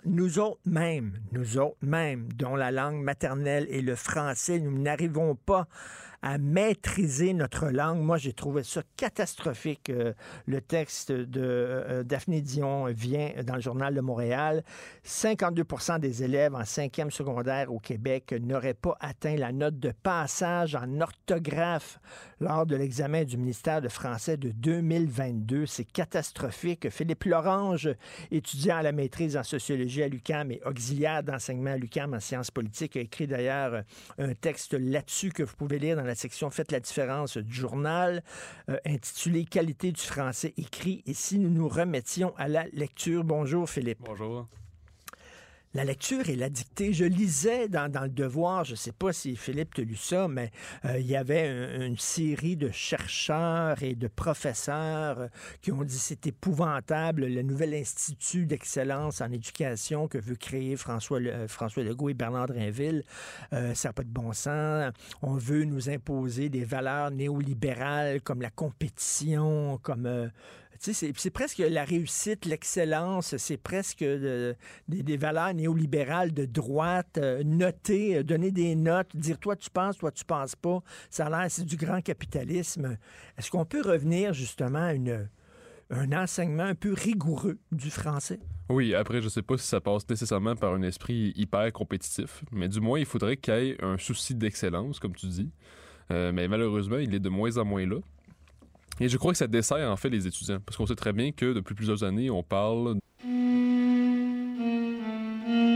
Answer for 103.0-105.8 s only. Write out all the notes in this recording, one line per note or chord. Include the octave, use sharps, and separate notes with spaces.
B3
A#3
A3
A#3